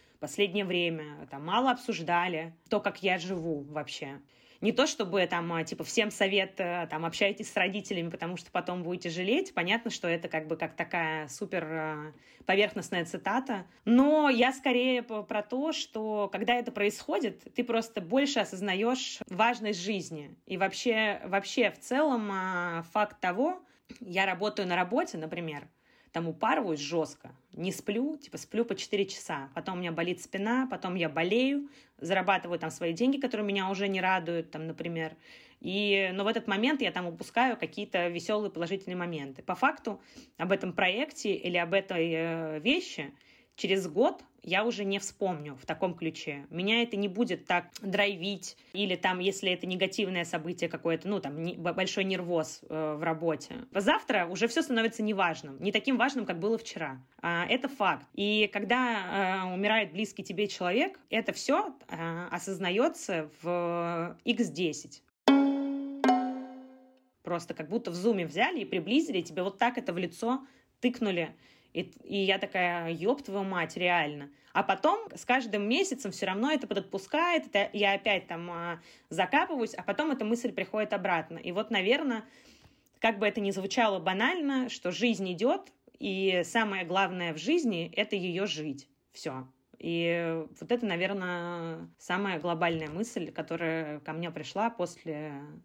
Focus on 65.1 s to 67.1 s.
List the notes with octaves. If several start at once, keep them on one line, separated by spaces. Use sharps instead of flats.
C#4
C4 F#5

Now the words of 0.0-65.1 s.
последнее время, там мало обсуждали то, как я живу вообще. Не то, чтобы там, а, типа, всем совет, э, там, общайтесь с родителями, потому что потом будете жалеть. Понятно, что это как бы как такая супер э, поверхностная цитата. Но я скорее про то, что когда это происходит, ты просто больше осознаешь важность жизни. И вообще, вообще в целом а, факт того, я работаю на работе, например, там упарываюсь жестко, не сплю, типа сплю по 4 часа, потом у меня болит спина, потом я болею, зарабатываю там свои деньги, которые меня уже не радуют, там, например, и, но в этот момент я там упускаю какие-то веселые положительные моменты. По факту об этом проекте или об этой э, вещи через год я уже не вспомню в таком ключе. Меня это не будет так драйвить, или там, если это негативное событие какое-то, ну, там, не, большой нервоз э, в работе. Завтра уже все становится неважным, не таким важным, как было вчера. А, это факт. И когда э, умирает близкий тебе человек, это все э, осознается в x10.